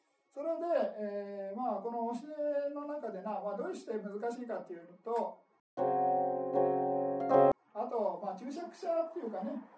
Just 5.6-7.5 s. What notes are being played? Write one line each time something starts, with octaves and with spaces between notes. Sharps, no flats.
C#3 F#3 C4 F#5
C#3 F#3 C4
F5
C#3 F#3 C4 D#5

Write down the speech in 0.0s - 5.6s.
それで、えーまあ、この教えの中でな、まあ、どうして難しいかっていうと